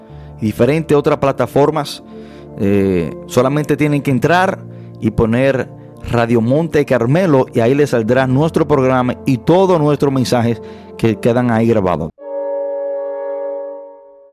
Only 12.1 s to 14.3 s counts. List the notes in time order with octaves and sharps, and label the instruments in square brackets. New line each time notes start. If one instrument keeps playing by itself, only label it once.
[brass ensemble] D4 G#4 A#4 C#5